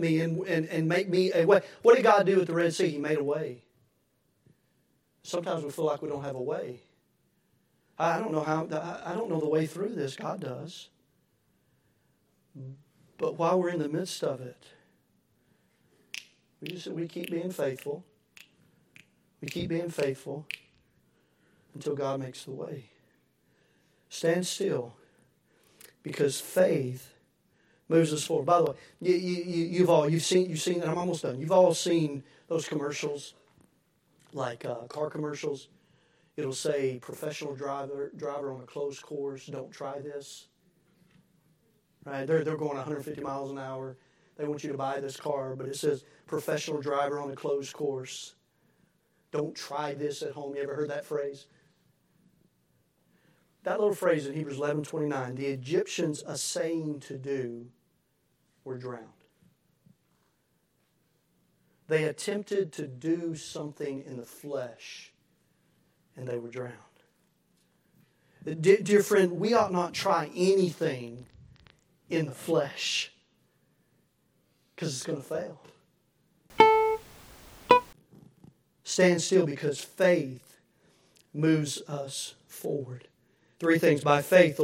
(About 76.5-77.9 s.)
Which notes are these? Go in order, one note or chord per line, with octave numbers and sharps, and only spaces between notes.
A4
B4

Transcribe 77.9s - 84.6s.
Stand still because faith moves us forward. Three things. By faith, the